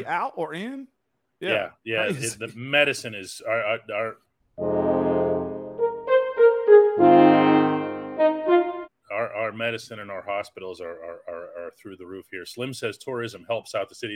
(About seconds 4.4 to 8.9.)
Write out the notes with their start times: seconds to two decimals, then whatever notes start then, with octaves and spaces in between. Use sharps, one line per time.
4.58 F2 C3 G#3 D#4 D#5
5.78 A#4
6.07 C5
6.37 A#4
6.67 G#4
6.97 G#2 D#3 C4 D#4 F4
8.17 D#4
8.47 F4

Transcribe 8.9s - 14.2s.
our our, medicine and our hospitals are, are, are, are, through the roof here. Slim says tourism helps out the city.